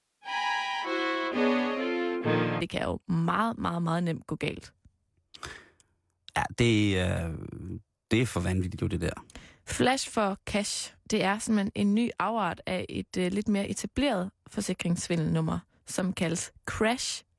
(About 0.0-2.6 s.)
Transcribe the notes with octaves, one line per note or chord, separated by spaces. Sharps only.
G5 G#5 A#5 B5
E4 F#4 C5
B3 D4 G#4 C#5 D#5
C4 F4 A4
A#2 D3 D#3 F3 A#3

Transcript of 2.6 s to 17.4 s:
det kan jo meget, meget, meget nemt gå galt. Ja, det er, det er for vanvittigt jo, det der. Flash for cash, det er simpelthen en ny afart af et uh, lidt mere etableret forsikringssvindelnummer, som kaldes crash